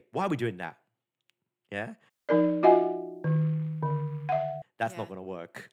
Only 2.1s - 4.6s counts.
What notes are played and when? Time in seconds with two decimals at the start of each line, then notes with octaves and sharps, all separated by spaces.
2.29 F3 D#4 A#4 D5
2.63 F4 F#4 D#5 E5 F#5 G#5
3.24 D#3
3.83 D3
4.29 E5 F#5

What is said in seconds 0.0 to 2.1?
Why are we doing that? Yeah,